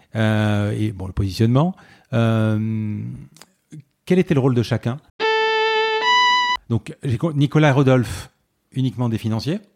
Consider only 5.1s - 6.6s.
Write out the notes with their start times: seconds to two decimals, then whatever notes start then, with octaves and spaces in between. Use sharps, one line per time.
5.20 A4
6.04 B5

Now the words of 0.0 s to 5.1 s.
euh, et bon, le positionnement. Euh, quel était le rôle de chacun?